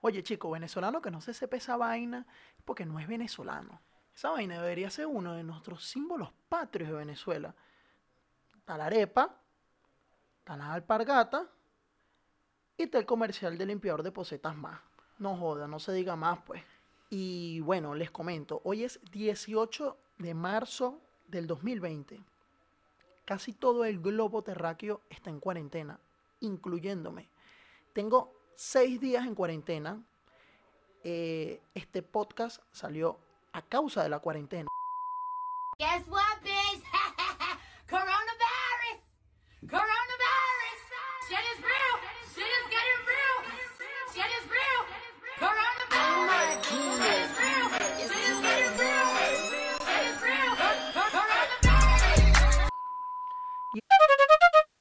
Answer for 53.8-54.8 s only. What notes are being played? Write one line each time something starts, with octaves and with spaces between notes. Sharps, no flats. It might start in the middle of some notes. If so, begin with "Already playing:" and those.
G5
D#5
C#5
C#5
D#5
F5
D#5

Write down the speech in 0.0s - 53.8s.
Oye, chico, venezolano que no se sepa esa vaina porque no es venezolano. Esa vaina debería ser uno de nuestros símbolos patrios de Venezuela. Está la arepa, está la alpargata y está el comercial de limpiador de posetas más. No joda, no se diga más, pues. Y bueno, les comento, hoy es 18 de marzo del 2020. Casi todo el globo terráqueo está en cuarentena, incluyéndome. Tengo seis días en cuarentena. Eh, este podcast salió a causa de la cuarentena. Guess what, bitch? Y